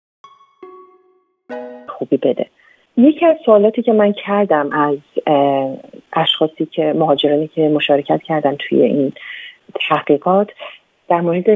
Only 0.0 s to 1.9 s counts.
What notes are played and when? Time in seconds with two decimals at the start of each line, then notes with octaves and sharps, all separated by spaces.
0.24 C#6
0.63 F#4
1.50 B3 B4 D#5 G#5 B5